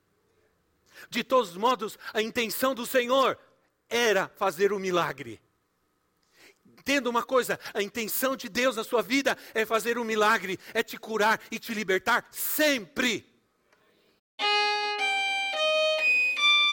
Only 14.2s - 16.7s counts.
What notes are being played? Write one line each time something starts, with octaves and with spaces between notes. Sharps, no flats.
G#4
G5
D#5
D#7
D6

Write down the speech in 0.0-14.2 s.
De todos modos, a intenção do Senhor era fazer um milagre. Entenda uma coisa: a intenção de Deus na sua vida é fazer um milagre, é te curar e te libertar sempre.